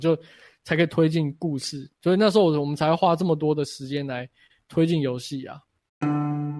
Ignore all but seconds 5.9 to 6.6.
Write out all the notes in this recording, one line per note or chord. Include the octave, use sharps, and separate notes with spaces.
D3